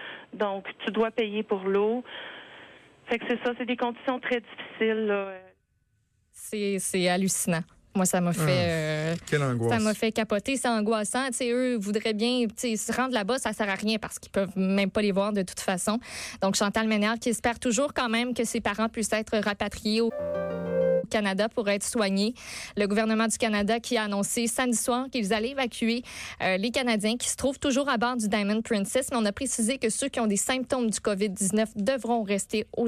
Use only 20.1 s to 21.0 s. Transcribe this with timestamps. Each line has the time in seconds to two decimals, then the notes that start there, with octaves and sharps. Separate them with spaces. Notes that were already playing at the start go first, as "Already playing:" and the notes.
Already playing: C4 D5 F5
20.19 F2
20.34 F3 G4
20.49 C4 A#4
20.65 F2 C5
20.81 C5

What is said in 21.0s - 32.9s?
Canada pour être soignés. Le gouvernement du Canada qui a annoncé samedi soir qu'ils allaient évacuer euh, les Canadiens qui se trouvent toujours à bord du Diamond Princess. Mais on a précisé que ceux qui ont des symptômes du COVID-19 devront rester au